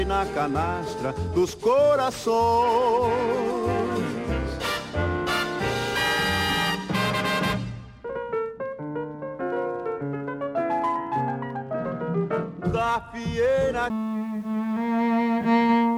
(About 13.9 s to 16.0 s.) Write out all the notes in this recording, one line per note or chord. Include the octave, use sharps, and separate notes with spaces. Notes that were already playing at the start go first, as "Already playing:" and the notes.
Already playing: A3
A3
A#3
A#3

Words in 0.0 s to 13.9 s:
na canastra dos corações. Gafieira